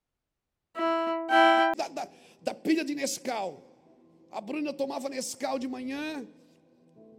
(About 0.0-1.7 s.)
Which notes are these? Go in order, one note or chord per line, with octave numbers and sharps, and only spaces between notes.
E4
E4 G5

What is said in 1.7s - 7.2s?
da, da, da pilha de Nescau. A Bruna tomava Nescau de manhã.